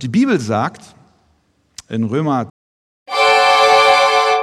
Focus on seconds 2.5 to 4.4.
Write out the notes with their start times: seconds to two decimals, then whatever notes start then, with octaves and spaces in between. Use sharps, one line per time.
3.12 A4 C#5 F#5 G5 C6 D6